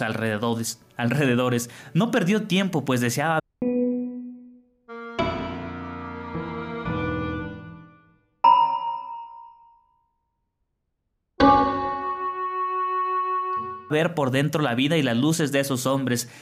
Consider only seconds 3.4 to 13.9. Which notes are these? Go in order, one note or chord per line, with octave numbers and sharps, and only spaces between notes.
B3
A#3
F2 D3 E4
E3
E1 E2 G#2 D4 B4
A#5 B5
C#4 F#4 B4 G#5 D6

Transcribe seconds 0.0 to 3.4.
alrededores. No perdió tiempo, pues deseaba